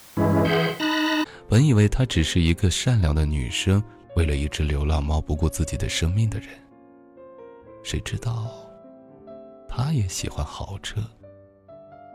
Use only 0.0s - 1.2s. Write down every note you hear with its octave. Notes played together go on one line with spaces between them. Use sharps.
G2 E3 G#3 C#4 E4
E3 G#4 E5 F#5 C6 G6
D#4 A5 B5 F#6 A#6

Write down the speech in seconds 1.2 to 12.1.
本以为她只是一个善良的女生，为了一只流浪猫不顾自己的生命的人。谁知道，她也喜欢豪车。